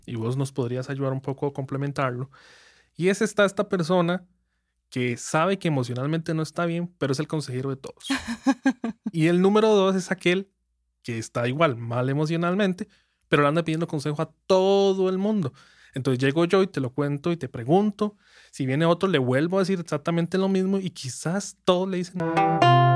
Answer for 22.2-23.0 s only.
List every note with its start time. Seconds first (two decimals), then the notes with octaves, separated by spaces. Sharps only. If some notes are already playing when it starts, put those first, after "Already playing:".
Already playing: E3
22.37 G3
22.61 C3 F4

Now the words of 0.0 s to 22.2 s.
Y vos nos podrías ayudar un poco a complementarlo. Y es esta, esta persona que sabe que emocionalmente no está bien, pero es el consejero de todos. y el número dos es aquel que está igual mal emocionalmente, pero le anda pidiendo consejo a todo el mundo. Entonces llego yo y te lo cuento y te pregunto. Si viene otro, le vuelvo a decir exactamente lo mismo y quizás todos le dicen